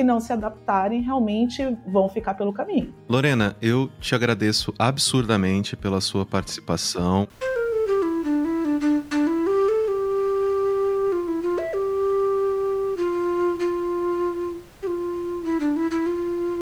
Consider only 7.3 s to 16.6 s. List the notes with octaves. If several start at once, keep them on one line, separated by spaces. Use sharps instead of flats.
C5
A#4
A4
G4
E4
D4
E4
D4
D4
D4
E4
G4
A4
G4
F4
E4
F4
E5
G4
F4
F4
G4
F4
E4
D4
E4
E4
F4